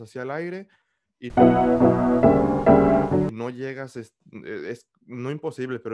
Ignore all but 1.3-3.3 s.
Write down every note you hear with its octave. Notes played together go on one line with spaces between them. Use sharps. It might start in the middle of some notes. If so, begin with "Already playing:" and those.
B2 F#3 B3 E4 F#5
B2 F#3 B3 E4
D2 C#3 G3 A#3 E5
D2 C#3 G3 A#3 E5
D3 F#3